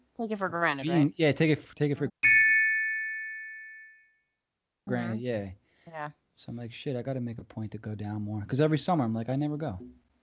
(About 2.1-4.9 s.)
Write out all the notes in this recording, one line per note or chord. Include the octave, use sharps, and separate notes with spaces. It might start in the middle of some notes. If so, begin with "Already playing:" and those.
A6 C#7 D#7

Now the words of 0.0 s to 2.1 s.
Take it for granted, being- right? Yeah, take it take it for Mhm.